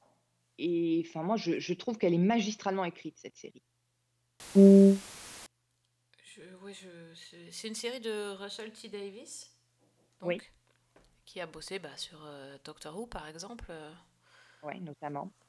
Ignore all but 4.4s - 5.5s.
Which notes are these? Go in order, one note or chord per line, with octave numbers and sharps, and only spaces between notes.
G3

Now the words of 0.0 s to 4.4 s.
Et enfin, moi, je, je trouve qu'elle est magistralement écrite, cette série.